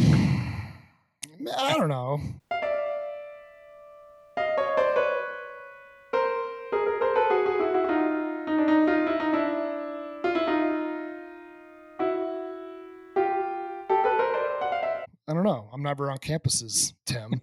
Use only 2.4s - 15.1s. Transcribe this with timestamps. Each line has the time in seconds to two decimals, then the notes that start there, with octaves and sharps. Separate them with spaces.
2.51 F5
2.62 D5 E5
4.37 D#5 F5
4.58 C#5 D#5
4.77 C5 D5
4.96 B4 C#5
6.13 A#4 C5
6.72 G#4 A#4
6.86 G#4 A#4
7.01 A#4 C5
7.16 A4 B4
7.30 F#4 G#4
7.46 F#4 G#4
7.59 E4 F#4
7.74 E4 F#4
7.84 F#4
7.89 D#4 F4
8.47 D#4
8.58 D4
8.68 D#4
8.87 D#4 F4
9.07 E4
9.20 D#4
9.33 D4 E4
10.24 F4
10.35 E4
10.47 D#4 F4
11.99 E4 F#4
13.16 F4 G4
13.89 G4 A4
14.04 A4 B4
14.19 A#4 C5
14.34 C5 D5
14.61 F#5
14.72 F5
14.83 E5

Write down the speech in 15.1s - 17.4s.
I don't know. I'm never on campuses, Tim.